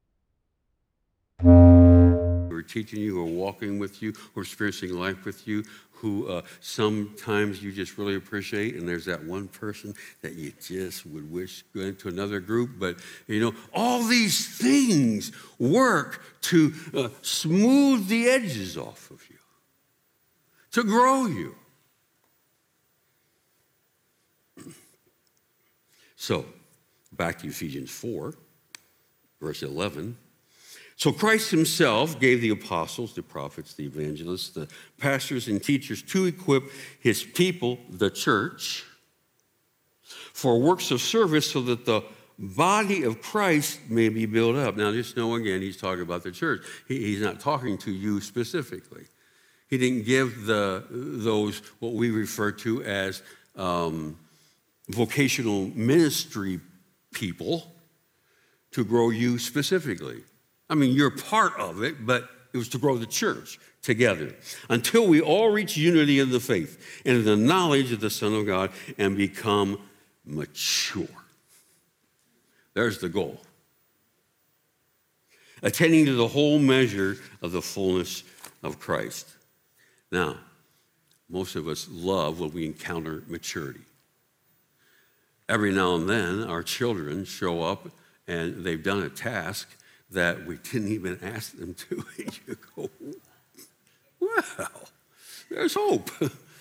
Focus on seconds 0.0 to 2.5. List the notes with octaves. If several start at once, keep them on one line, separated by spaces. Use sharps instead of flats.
F2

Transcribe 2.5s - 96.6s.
or teaching you, or walking with you, or experiencing life with you, who uh, sometimes you just really appreciate, and there's that one person that you just would wish went to another group. But you know, all these things work to uh, smooth the edges off of you, to grow you. So, back to Ephesians 4 verse 11. So Christ himself gave the apostles, the prophets, the evangelists, the pastors, and teachers to equip his people, the church, for works of service so that the body of Christ may be built up. Now, just know again, he's talking about the church. He, he's not talking to you specifically. He didn't give the, those what we refer to as um, vocational ministry people to grow you specifically. I mean, you're part of it, but it was to grow the church together until we all reach unity in the faith and the knowledge of the Son of God and become mature. There's the goal. Attending to the whole measure of the fullness of Christ. Now, most of us love when we encounter maturity. Every now and then, our children show up and they've done a task that we didn't even ask them to. And you go, well, there's hope. you